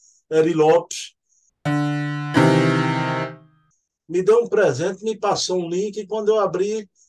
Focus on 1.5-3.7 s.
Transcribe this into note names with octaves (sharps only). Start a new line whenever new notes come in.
D3
C3 D#3 E3